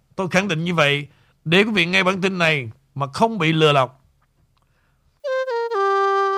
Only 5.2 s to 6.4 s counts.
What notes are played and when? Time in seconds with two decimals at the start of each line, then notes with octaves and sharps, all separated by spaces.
5.24 D5
5.28 C5
5.46 C5
5.51 A#4
5.70 A#4
5.75 G4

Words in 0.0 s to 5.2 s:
Tôi khẳng định như vậy để quý vị nghe bản tin này mà không bị lừa lọc.